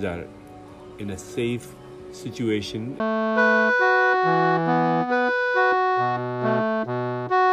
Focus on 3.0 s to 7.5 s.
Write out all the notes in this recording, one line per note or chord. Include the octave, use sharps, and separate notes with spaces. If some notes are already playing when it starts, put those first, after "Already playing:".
Already playing: A3
B4
F#4
E3
B3
B4
F#4
B2
A3
B2
F#4